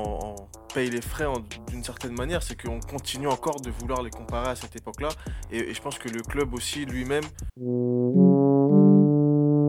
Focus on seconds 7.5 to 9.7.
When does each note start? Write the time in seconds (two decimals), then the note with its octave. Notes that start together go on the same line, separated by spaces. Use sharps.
7.59 B2
8.14 C#3 F#3
8.69 D3 G3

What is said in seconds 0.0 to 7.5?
en paye les frais d'une certaine manière. C'est qu'on continue encore de vouloir les comparer à cette époque-là. Et, et je pense que le club aussi, lui-même,